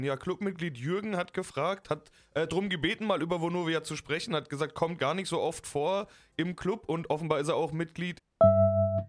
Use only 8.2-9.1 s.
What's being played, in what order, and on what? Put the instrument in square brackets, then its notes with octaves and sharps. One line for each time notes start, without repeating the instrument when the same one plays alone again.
[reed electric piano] G2 E5